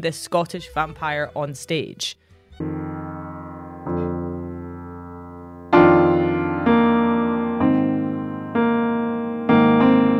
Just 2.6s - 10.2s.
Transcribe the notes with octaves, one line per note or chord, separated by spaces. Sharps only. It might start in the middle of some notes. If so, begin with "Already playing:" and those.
Already playing: F2 D#3
F2 D3
F2 D#3 D4 F4
A#3
G#2 D#3 C4
A#3
G#2 D#3 A#3
C4